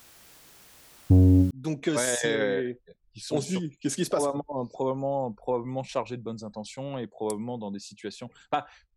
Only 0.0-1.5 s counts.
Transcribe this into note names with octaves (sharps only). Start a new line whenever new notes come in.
F#2